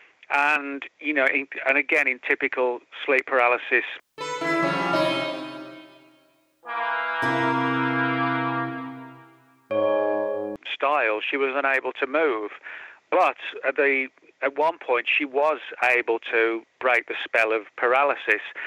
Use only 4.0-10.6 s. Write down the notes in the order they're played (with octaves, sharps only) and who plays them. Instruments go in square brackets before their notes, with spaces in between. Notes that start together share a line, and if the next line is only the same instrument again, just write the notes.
[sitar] A4 B4
E2 E4
F3 G3 C#4
C3 D#4 E4
[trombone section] E3 A#3
[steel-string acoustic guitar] C3 E4 A#4
[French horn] G#2 [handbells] C#5